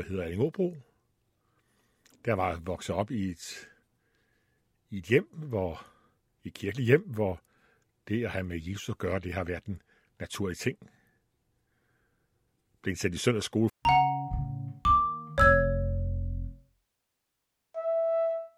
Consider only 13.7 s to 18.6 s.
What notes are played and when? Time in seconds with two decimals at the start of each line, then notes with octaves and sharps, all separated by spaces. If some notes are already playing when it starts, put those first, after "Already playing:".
13.85 C#3 F#5 A#5
14.31 A2 C#3
14.85 D#3 A#3 D6
15.38 F1 F2 C#5 E6 G#6
17.76 E5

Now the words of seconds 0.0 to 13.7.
hedder Allingåbro. Der var jeg vokset op i et, i et hjem, hvor, et kirkeligt hjem, hvor det at have med Jesus at gøre, det har været en naturlig ting. Blev sat i søndagsskole